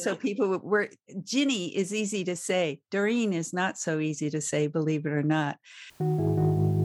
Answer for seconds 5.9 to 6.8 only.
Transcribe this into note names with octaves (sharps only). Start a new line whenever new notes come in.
D#3 F#4
G#2 E4 G#4
D#3 F#4
G#2